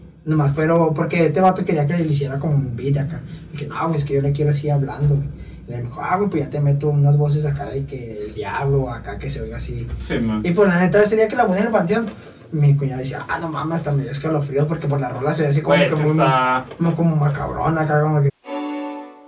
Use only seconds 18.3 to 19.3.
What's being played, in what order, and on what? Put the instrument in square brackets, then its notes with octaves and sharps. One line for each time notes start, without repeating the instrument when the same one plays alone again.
[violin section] B3 D4 F#4 A4 C#5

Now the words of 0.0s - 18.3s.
nomás fueron, porque este vato quería que le hiciera como un beat acá. Y que no, güey, es que yo le quiero así hablando, güey. Y le dijo, ah, güey, pues ya te meto unas voces acá de que el diablo acá que se oiga así. Sí, man. Y pues la neta, ese día que la puse en el panteón, mi cuñada decía, ah, no mames, hasta me dio escalofríos porque por la rola se ve así como, Pues que muy- está, como, como macabrón acá, como que...